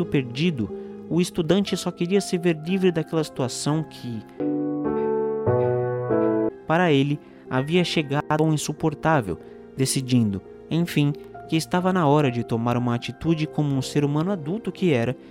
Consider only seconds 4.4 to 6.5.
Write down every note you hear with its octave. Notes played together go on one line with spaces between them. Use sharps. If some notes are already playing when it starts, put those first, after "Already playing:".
Already playing: D3 B3 F#4 B4
A3 F#4 A4
B2 B3 F#4 B4
A3 E4 B4